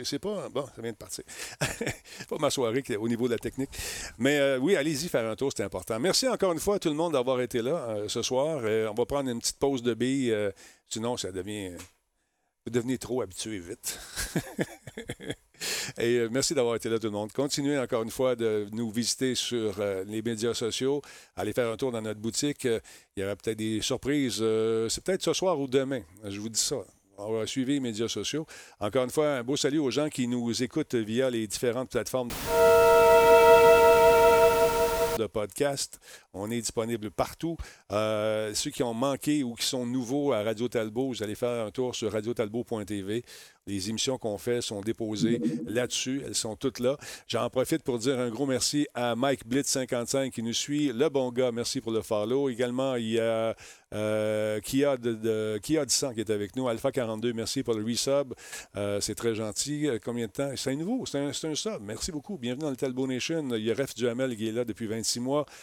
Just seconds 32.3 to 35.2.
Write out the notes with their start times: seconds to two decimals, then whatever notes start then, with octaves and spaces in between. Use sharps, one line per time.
32.48 A#4 E5